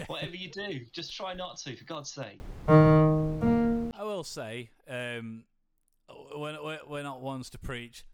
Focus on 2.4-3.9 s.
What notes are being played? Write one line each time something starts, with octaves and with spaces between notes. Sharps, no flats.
D#3
A#3